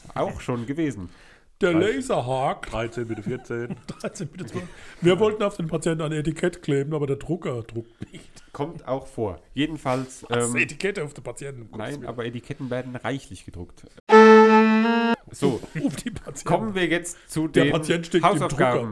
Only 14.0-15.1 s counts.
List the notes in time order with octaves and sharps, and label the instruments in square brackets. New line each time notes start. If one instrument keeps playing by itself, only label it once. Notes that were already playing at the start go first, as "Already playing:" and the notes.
[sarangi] A3 [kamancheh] A4
[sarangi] A3
A#3